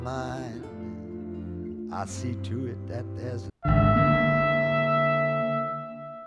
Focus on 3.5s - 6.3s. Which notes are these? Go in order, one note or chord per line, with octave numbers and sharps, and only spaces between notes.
G#1 D3 E5
D3 A#3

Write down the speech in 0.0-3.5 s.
mind. I see to it that there's